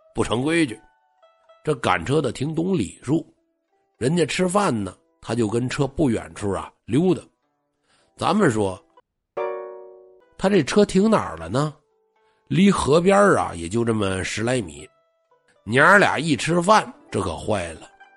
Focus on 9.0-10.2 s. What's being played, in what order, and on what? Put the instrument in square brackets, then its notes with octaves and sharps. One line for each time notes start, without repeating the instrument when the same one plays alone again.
[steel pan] F#4 A#4 C#5 D5 D6